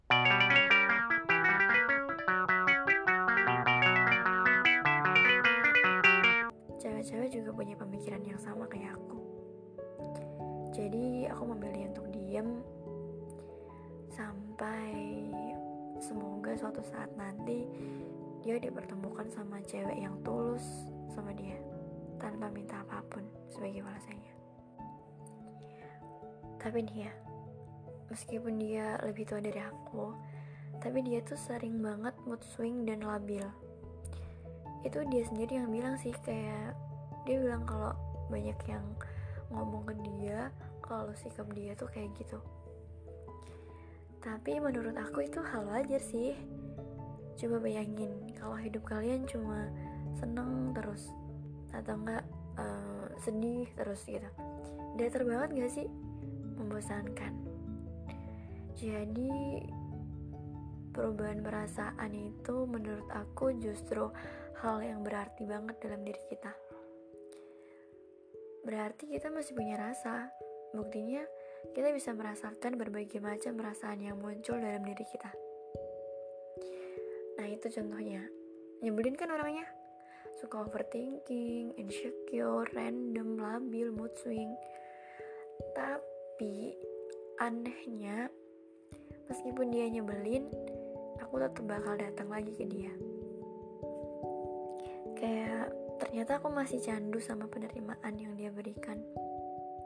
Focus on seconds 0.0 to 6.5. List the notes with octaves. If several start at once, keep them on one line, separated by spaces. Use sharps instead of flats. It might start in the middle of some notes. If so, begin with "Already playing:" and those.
B2 D5
C#5
G3
D5
C#4
C#5
G3 A#4
A#3
E4
E3 G4
G3 F#4
G4
A#3 B4
C#4 C#5
E4
D5
F#3
F#3 E5
C#4 F#5
E4 G4
F#3 F#4
A#3
G4
B2
B2 A#4
F#3 C#5
E5
A#3 D5
F#3
B3 E5
E4 F#5
D3 E5
F#3
A#4
B3 B4
A#3 B4
D4
B4
F#3
F#3 G4
A#3 A#4